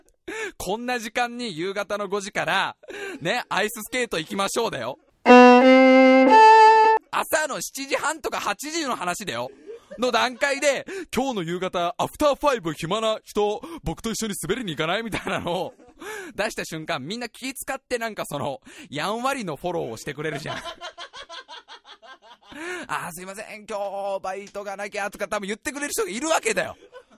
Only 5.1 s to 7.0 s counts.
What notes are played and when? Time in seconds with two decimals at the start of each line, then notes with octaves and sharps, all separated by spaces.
5.27 B3
5.63 C4
6.28 A4